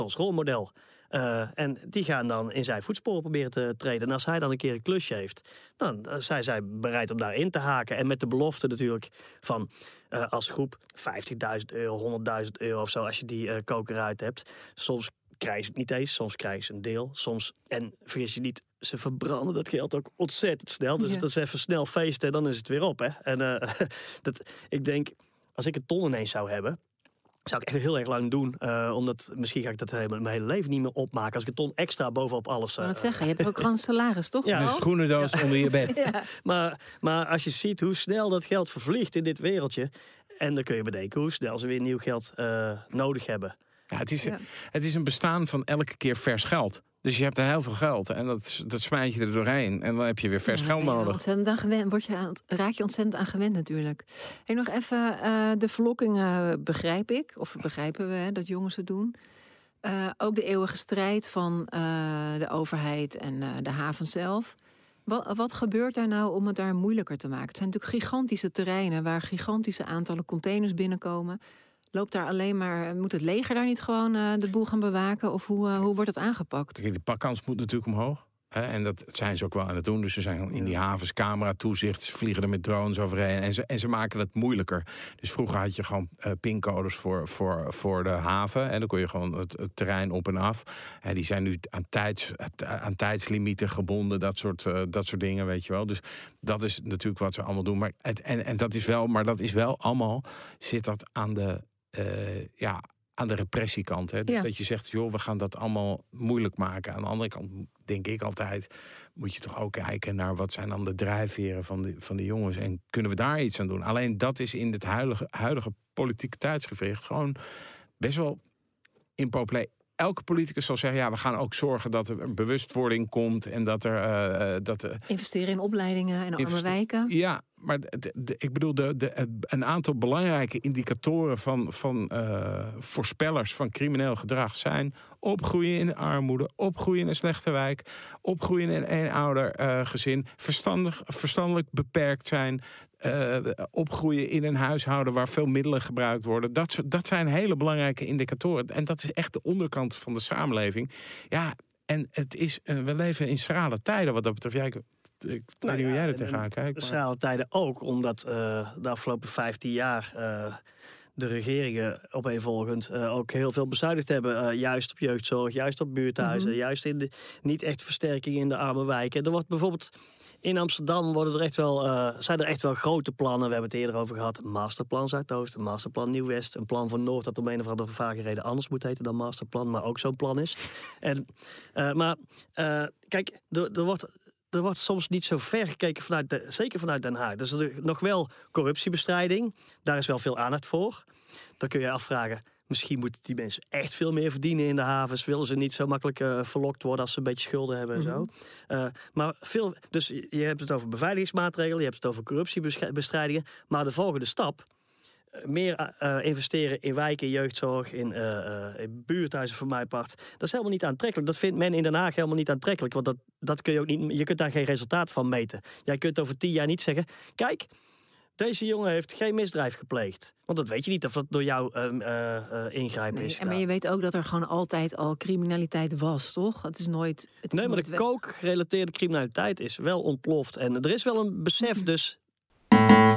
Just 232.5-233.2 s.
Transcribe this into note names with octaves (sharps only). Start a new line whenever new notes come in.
A2
A2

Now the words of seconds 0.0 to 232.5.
ons rolmodel. Uh, en die gaan dan in zijn voetsporen proberen te treden. En als hij dan een keer een klusje heeft, dan zijn zij bereid om daarin te haken. En met de belofte natuurlijk van uh, als groep 50.000 euro, 100.000 euro of zo, als je die uh, koker uit hebt. Soms krijgen ze het niet eens, soms krijgen ze een deel. Soms, en vergis je niet, ze verbranden dat geld ook ontzettend snel. Dus ja. dat is even snel feesten en dan is het weer op. Hè? En dat, ik denk, als ik een ton ineens zou hebben, zou ik echt heel erg lang doen. Uh, omdat misschien ga ik dat mijn hele leven niet meer opmaken. Als ik een ton extra bovenop alles. Uh, wat zeggen, je hebt ook gewoon salaris, toch? Ja, een schoenendoos ja. onder je bed. ja. maar, maar als je ziet hoe snel dat geld vervliegt in dit wereldje. En dan kun je bedenken hoe snel ze weer nieuw geld uh, nodig hebben. Ja, het, is, ja. het is een bestaan van elke keer vers geld. Dus je hebt er heel veel geld en dat, dat smijt je er doorheen. En dan heb je weer vers ja, geld nodig. Ontzettend aan gewend, word je, raak je ontzettend aan gewend natuurlijk. En nog even, uh, de verlokkingen begrijp ik. Of begrijpen we hè, dat jongens het doen. Uh, ook de eeuwige strijd van uh, de overheid en de haven zelf. Wat, wat, gebeurt daar nou om het daar moeilijker te maken? Het zijn natuurlijk gigantische terreinen waar gigantische aantallen containers binnenkomen. Loopt daar alleen maar, moet het leger daar niet gewoon uh, de boel gaan bewaken? Of hoe, uh, hoe wordt het aangepakt? De pakkans moet natuurlijk omhoog. Hè? En dat zijn ze ook wel aan het doen. Dus ze zijn in die havens camera toezicht. Ze vliegen er met drones overheen. En ze, en ze maken het moeilijker. Dus vroeger had je gewoon uh, pincodes voor, voor, voor de haven. En dan kon je gewoon het, het terrein op en af. En die zijn nu aan, tijds, aan tijdslimieten gebonden. Dat soort, uh, dat soort dingen, weet je wel. Dus dat is natuurlijk wat ze allemaal doen. Maar, het, en, en dat is wel, maar dat is wel allemaal... zit dat aan de ja, aan de repressiekant. Hè? Ja. Dat je zegt, joh, we gaan dat allemaal moeilijk maken. Aan de andere kant denk ik altijd, moet je toch ook kijken naar wat zijn dan de drijfveren van de, van de jongens. En kunnen we daar iets aan doen? Alleen dat is in het huidige, huidige politieke tijdsgevricht gewoon best wel impopulair elke politicus zal zeggen: ja, we gaan ook zorgen dat er bewustwording komt en dat er. Uh, dat, Investeren in opleidingen en arme wijken. Ja, maar ik bedoel, de, een aantal belangrijke indicatoren van, van uh, voorspellers van crimineel gedrag zijn opgroeien in armoede, opgroeien in een slechte wijk, opgroeien in een eenouder uh, gezin, verstandig, verstandelijk beperkt zijn, uh, opgroeien in een huishouden waar veel middelen gebruikt worden. Dat, dat zijn hele belangrijke indicatoren. En dat is echt de onderkant van de samenleving. Ja, en het is, we leven in schrale tijden wat dat betreft. Jij, ik weet nou niet hoe jij er tegenaan kijkt. Schrale tijden ook, omdat uh, de afgelopen 15 jaar uh, de regeringen opeenvolgend uh, ook heel veel bezuinigd hebben. juist op jeugdzorg, juist op buurthuizen, mm -hmm. juist in de niet echt versterking in de arme wijken. Er wordt bijvoorbeeld in Amsterdam worden er echt wel, uh, zijn er echt wel grote plannen. We hebben het eerder over gehad. Masterplan Zuidoost, een masterplan Nieuw-West. Een plan voor Noord dat om een of andere vage reden anders moet heten dan masterplan. Maar ook zo'n plan is. En, uh, maar uh, kijk, er, er wordt er wordt soms niet zo ver gekeken vanuit, de, zeker vanuit Den Haag. Dus er is nog wel corruptiebestrijding. Daar is wel veel aandacht voor. Dan kun je afvragen, misschien moeten die mensen echt veel meer verdienen in de havens. Willen ze niet zo makkelijk uh, verlokt worden als ze een beetje schulden hebben en zo. Mm -hmm. uh, maar veel, dus je hebt het over beveiligingsmaatregelen, je hebt het over corruptiebestrijdingen. Maar de volgende stap meer uh, investeren in wijken, jeugdzorg, in, uh, in buurthuizen voor mij part. Dat is helemaal niet aantrekkelijk. Dat vindt men in Den Haag helemaal niet aantrekkelijk. Want dat, dat kun je ook niet. Je kunt daar geen resultaat van meten. Jij kunt over tien jaar niet zeggen. Kijk, deze jongen heeft geen misdrijf gepleegd. Want dat weet je niet of dat door jouw uh, uh, ingrijpen nee, is. En maar je weet ook dat er gewoon altijd al criminaliteit was, toch? Het is nooit. Het is nee, maar de kookgerelateerde criminaliteit is wel ontploft. En er is wel een besef, dus